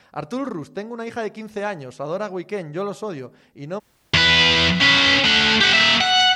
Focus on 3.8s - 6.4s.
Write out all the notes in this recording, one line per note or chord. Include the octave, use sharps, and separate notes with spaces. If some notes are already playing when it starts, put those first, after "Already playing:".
E2 B4
C#4 B4
A3 F#5
G4 F#5
A#3 E5
F#5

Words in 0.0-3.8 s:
Artur Rus, tengo una hija de 15 años, adora Weekend, yo los odio y no